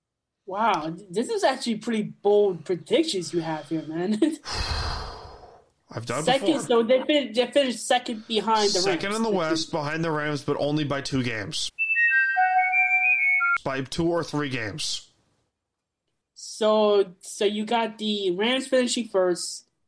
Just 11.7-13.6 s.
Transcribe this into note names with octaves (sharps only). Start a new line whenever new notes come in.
E7
A#6
G6
F#5
C#7
D7
D7
D#7
C#7
F6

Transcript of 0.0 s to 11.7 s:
Wow, this is actually pretty bold predictions you have here, man. I've done second, before. so they finished, they finished second behind the Second Rams. in the West, behind the Rams, but only by two games,